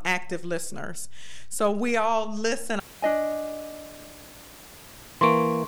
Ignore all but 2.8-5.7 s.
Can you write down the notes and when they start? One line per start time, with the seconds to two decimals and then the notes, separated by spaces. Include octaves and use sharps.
3.02 D4 D#5 G#5
5.21 E3 A#3 C6 C#6 D7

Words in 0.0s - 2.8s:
active listeners. So we all listen.